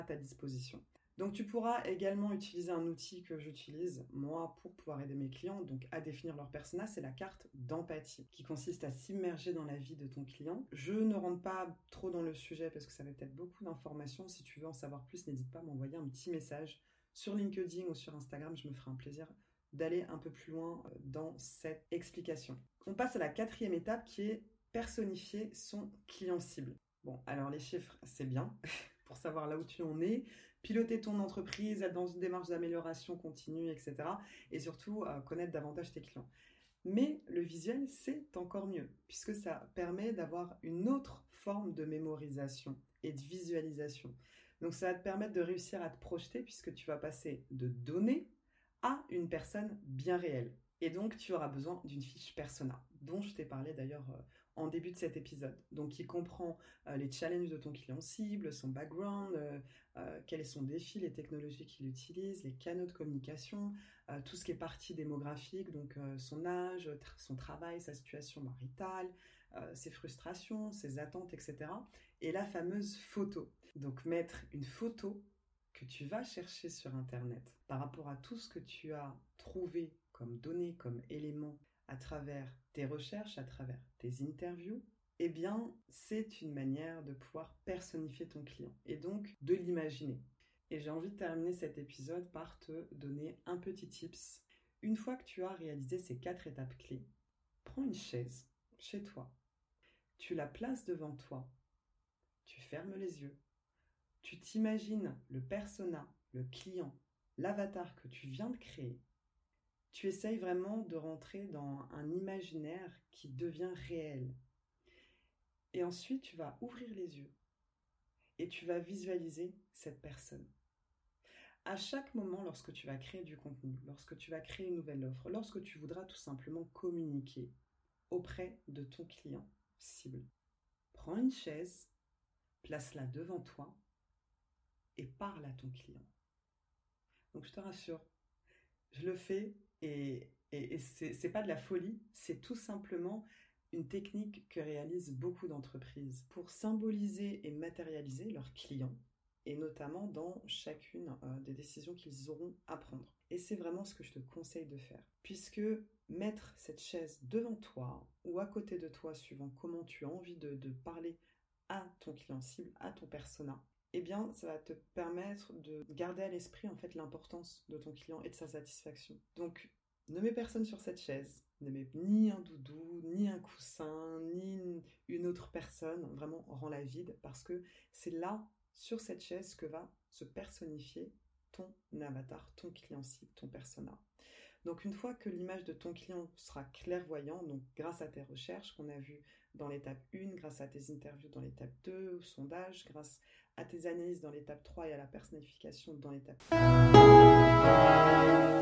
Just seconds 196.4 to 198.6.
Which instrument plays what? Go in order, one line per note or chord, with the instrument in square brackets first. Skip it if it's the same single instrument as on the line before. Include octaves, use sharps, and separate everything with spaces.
[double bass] A#1 B2 [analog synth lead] E4
[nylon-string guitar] G#4
[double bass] D#3 C#4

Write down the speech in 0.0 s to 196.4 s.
à ta disposition. Donc tu pourras également utiliser un outil que j'utilise moi pour pouvoir aider mes clients, donc à définir leur persona, c'est la carte d'empathie, qui consiste à s'immerger dans la vie de ton client. Je ne rentre pas trop dans le sujet parce que ça va peut-être beaucoup d'informations. Si tu veux en savoir plus, n'hésite pas à m'envoyer un petit message sur LinkedIn ou sur Instagram, je me ferai un plaisir d'aller un peu plus loin euh, dans cette explication. On passe à la quatrième étape qui est personnifier son client cible. Bon, alors les chiffres, c'est bien pour savoir là où tu en es, piloter ton entreprise, être dans une démarche d'amélioration continue, etc. Et surtout, euh, connaître davantage tes clients. Mais le visuel, c'est encore mieux, puisque ça permet d'avoir une autre forme de mémorisation et de visualisation. Donc ça va te permettre de réussir à te projeter puisque tu vas passer de données à une personne bien réelle. Et donc, tu auras besoin d'une fiche persona, dont je t'ai parlé d'ailleurs euh, en début de cet épisode. Donc, qui comprend euh, les challenges de ton client cible, son background, euh, quel est son défi, les technologies qu'il utilise, les canaux de communication, tout ce qui est partie démographique, donc son âge, son travail, sa situation maritale, ses frustrations, ses attentes, etc. Et la fameuse photo. Donc, mettre une photo que tu vas chercher sur Internet par rapport à tout ce que tu as trouvé comme données, comme éléments à travers tes recherches, à travers tes interviews, eh bien, c'est une manière de pouvoir personnifier ton client et donc de l'imaginer. Et j'ai envie de terminer cet épisode par te donner un petit tips. Une fois que tu as réalisé ces quatre étapes clés, prends une chaise chez toi, tu la places devant toi, tu fermes les yeux, tu t'imagines le persona, le client, l'avatar que tu viens de créer tu essayes vraiment de rentrer dans un imaginaire qui devient réel. Et ensuite, tu vas ouvrir les yeux et tu vas visualiser cette personne. À chaque moment, lorsque tu vas créer du contenu, lorsque tu vas créer une nouvelle offre, lorsque tu voudras tout simplement communiquer auprès de ton client cible, prends une chaise, place-la devant toi et parle à ton client. Donc je te rassure, je le fais et, et, c'est pas de la folie, c'est tout simplement une technique que réalisent beaucoup d'entreprises pour symboliser et matérialiser leurs clients, et notamment dans chacune euh, des décisions qu'ils auront à prendre. Et c'est vraiment ce que je te conseille de faire, puisque mettre cette chaise devant toi ou à côté de toi, suivant comment tu as envie de, de parler à ton client cible, à ton persona, eh bien, ça va te permettre de garder à l'esprit en fait l'importance de ton client et de sa satisfaction. Donc, ne mets personne sur cette chaise, ne mets ni un doudou, ni un coussin, ni une autre personne. Vraiment, rends-la vide parce que c'est là, sur cette chaise, que va se personnifier ton avatar, ton client cible, ton persona. Donc une fois que l'image de ton client sera clairvoyant, donc grâce à tes recherches qu'on a vues dans l'étape 1, grâce à tes interviews dans l'étape 2, au sondage, grâce à tes analyses dans l'étape 3 et à la personnification dans l'étape